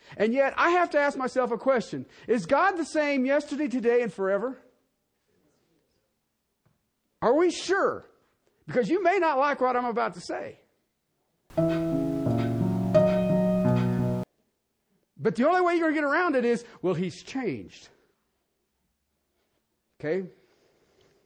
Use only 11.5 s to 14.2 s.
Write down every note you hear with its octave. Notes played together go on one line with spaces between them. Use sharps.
E3 E5
C#3
A#2
F#3
F#3 D#5
F#3
B2
B2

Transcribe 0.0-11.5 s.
And yet I have to ask myself a question. Is God the same yesterday, today, and forever? Are we sure? Because you may not like what I'm about to say.